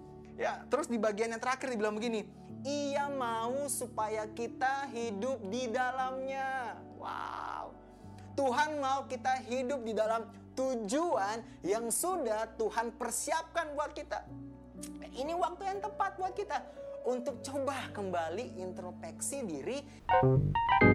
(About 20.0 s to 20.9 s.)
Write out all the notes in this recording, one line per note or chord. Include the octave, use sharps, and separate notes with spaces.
C5 F#5 A#5
C3
G1
A#5
G5 A#5 B5
A#1 G2 B2 G#4 G6 C7